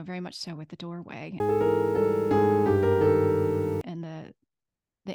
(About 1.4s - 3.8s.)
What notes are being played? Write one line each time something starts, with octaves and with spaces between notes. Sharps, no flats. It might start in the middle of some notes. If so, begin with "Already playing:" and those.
Already playing: G#2 G#4
A4
E3 A#4
G3 A4
G#2 G#4
G2 G4
A#4
D#3 A4